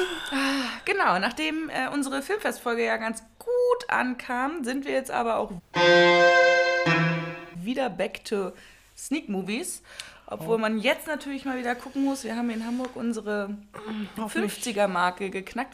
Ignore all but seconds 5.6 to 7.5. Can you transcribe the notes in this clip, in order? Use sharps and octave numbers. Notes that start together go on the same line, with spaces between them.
F3 C5
E3